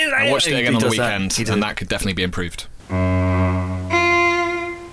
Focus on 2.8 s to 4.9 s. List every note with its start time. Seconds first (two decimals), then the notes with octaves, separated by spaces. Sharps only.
2.90 F#2
3.91 F4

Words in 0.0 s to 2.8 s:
I watched it again on the weekend, He did. and that could definitely be improved.